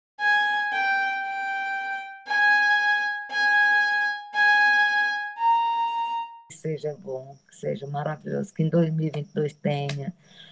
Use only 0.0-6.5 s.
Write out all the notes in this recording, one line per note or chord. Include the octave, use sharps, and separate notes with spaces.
G#5
G5
G5
G#5
G#5
G#5
A#5